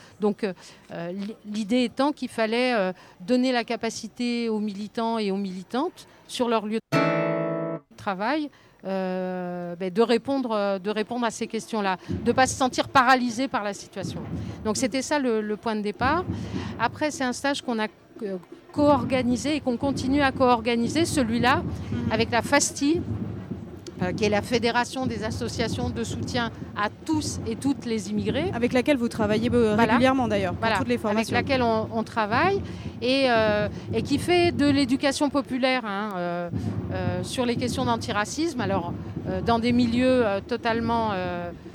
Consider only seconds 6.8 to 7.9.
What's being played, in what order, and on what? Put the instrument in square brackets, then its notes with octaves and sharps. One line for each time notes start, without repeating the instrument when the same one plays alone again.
[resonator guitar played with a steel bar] D#3 E3 A3 C#4 D4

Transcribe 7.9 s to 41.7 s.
de travail euh, ben, de, répondre, euh, de répondre à ces questions-là, de ne pas se sentir paralysé par la situation. Donc c'était ça le, le point de départ. Après, c'est un stage qu'on a euh, co-organisé et qu'on continue à co-organiser, celui-là, avec la FASTI, qui est la Fédération des associations de soutien à tous et toutes les immigrés. Avec laquelle vous travaillez euh, Voilà. régulièrement d'ailleurs, pour Voilà, toutes les formations. Avec laquelle on, on travaille et, euh, et qui fait de l'éducation populaire hein, euh, euh, sur les questions d'antiracisme. Alors, euh, dans des milieux euh, totalement euh,